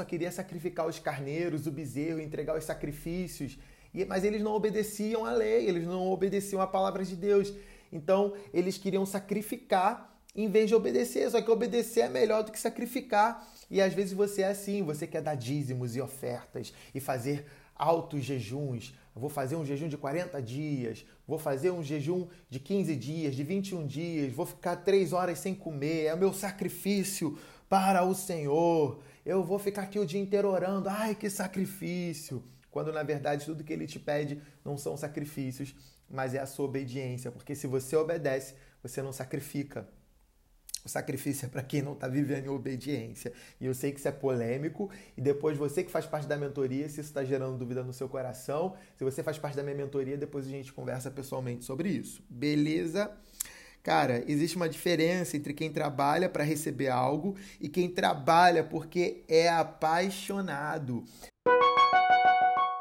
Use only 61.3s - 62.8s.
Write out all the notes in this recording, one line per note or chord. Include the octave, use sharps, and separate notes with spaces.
B4
C#6
C#6
F#5
F#5
F#5
F#5
C#6